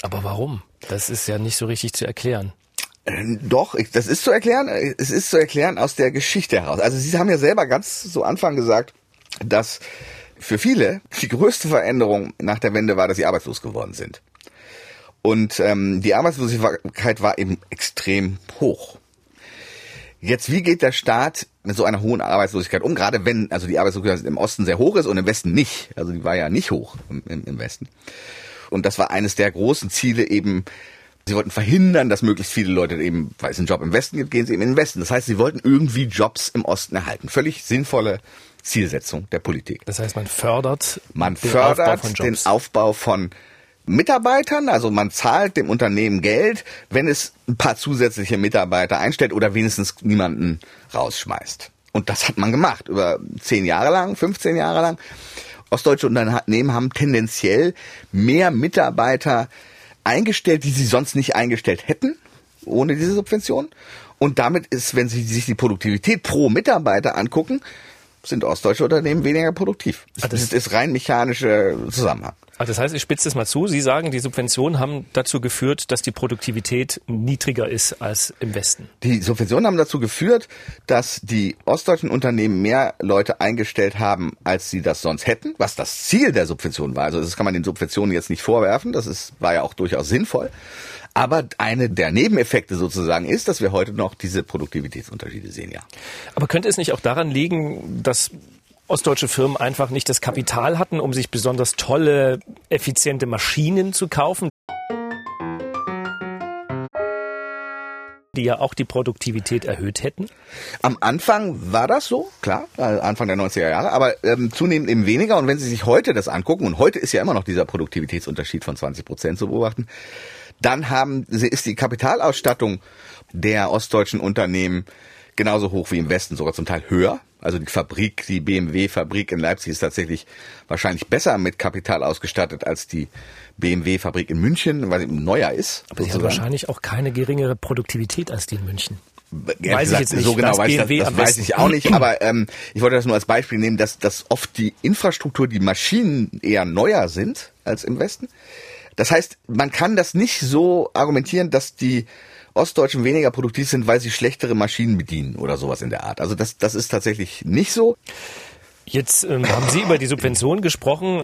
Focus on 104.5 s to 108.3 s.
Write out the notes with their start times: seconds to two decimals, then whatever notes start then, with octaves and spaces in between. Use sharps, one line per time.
104.69 F#5
104.90 A#3
105.11 A6
105.26 C6
105.40 E2
105.60 C4
105.74 D6
105.87 F#3
106.05 F6
106.21 F#3
106.40 F4
106.70 C3
106.95 C#4 G#4 D#5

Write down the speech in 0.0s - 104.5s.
Aber warum? Das ist ja nicht so richtig zu erklären. Äh, Doch, das ist zu erklären. Es ist zu erklären aus der Geschichte heraus. Also Sie haben ja selber ganz zu Anfang gesagt, dass für viele die größte Veränderung nach der Wende war, dass sie arbeitslos geworden sind. Und ähm, die Arbeitslosigkeit war eben extrem hoch. Jetzt, wie geht der Staat mit so einer hohen Arbeitslosigkeit um? Gerade wenn also die Arbeitslosigkeit im Osten sehr hoch ist und im Westen nicht. Also die war ja nicht hoch im, im, Westen. Und das war eines der großen Ziele eben. Sie wollten verhindern, dass möglichst viele Leute eben, weil es einen Job im Westen gibt, gehen sie eben in den Westen. Das heißt, sie wollten irgendwie Jobs im Osten erhalten. Völlig sinnvolle Zielsetzung der Politik. Das heißt, man fördert, man den fördert Aufbau von den Jobs. Aufbau von Mitarbeitern, also man zahlt dem Unternehmen Geld, wenn es ein paar zusätzliche Mitarbeiter einstellt oder wenigstens niemanden rausschmeißt. Und das hat man gemacht über zehn Jahre lang, 15 Jahre lang. Ostdeutsche Unternehmen haben tendenziell mehr Mitarbeiter eingestellt, die sie sonst nicht eingestellt hätten, ohne diese Subvention. Und damit ist, wenn Sie sich die Produktivität pro Mitarbeiter angucken, sind ostdeutsche Unternehmen weniger produktiv. Das- Das ist rein mechanischer Zusammenhang. Ah, das heißt, ich spitze das mal zu. Sie sagen, die Subventionen haben dazu geführt, dass die Produktivität niedriger ist als im Westen. Die Subventionen haben dazu geführt, dass die ostdeutschen Unternehmen mehr Leute eingestellt haben, als sie das sonst hätten, was das Ziel der Subventionen war. Also das kann man den Subventionen jetzt nicht vorwerfen, das ist, war ja auch durchaus sinnvoll. Aber eine der Nebeneffekte sozusagen ist, dass wir heute noch diese Produktivitätsunterschiede sehen, ja. Aber könnte es nicht auch daran liegen, dass ostdeutsche Firmen einfach nicht das Kapital hatten, um sich besonders tolle, effiziente Maschinen zu kaufen,